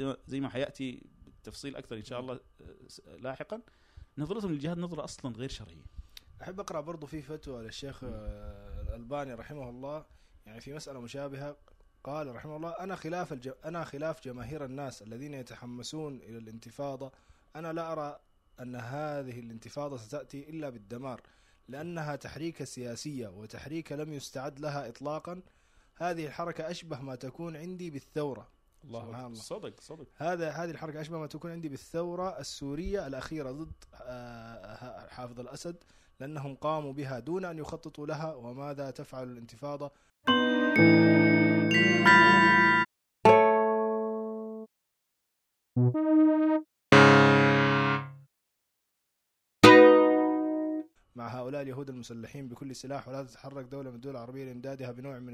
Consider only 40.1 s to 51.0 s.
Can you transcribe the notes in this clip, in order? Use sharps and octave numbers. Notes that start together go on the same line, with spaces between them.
B3 D4 D#4 C6 G6 F#7
A2 E3 C#7
D3 G3 F4 B6 F7
B5 F6 G6 A6 B6
A3 C#5
B2
D#4
G#2 C#3
D#4 F#4 B4